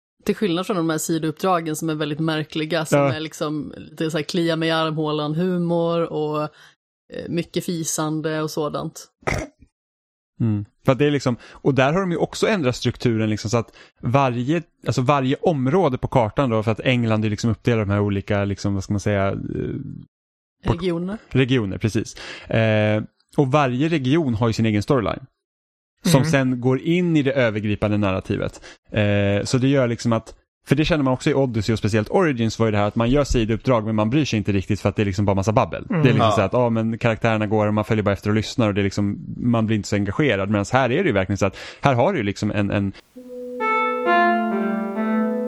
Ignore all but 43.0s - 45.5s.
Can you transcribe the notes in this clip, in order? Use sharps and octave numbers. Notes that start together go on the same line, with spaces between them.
B3
B3 A4
A3 F4
G3
A3 B3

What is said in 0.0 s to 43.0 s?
Till skillnad från de här sidouppdragen som är väldigt märkliga, som Ja. är liksom lite så här klia mig i armhålan humor och eh, mycket fisande och sådant. Mm. För det är liksom, och där har de ju också ändrat strukturen liksom så att varje, alltså varje område på kartan då, för att England är liksom uppdelat de här olika, liksom, vad ska man säga, eh, Regioner. regioner, precis. Eh, och varje region har ju sin egen storyline. Som Mhm. sen går in i det övergripande narrativet. Eh, så det gör liksom att För det känner man också i Odyssey och speciellt Origins var ju det här att man gör sidouppdrag men man bryr sig inte riktigt för att det är liksom bara massa babbel. Mm. Det är liksom Ja. så att ja, men karaktärerna går och man följer bara efter och lyssnar och det är liksom, man blir inte så engagerad. Medan här är det ju verkligen så att här har du ju liksom en, en,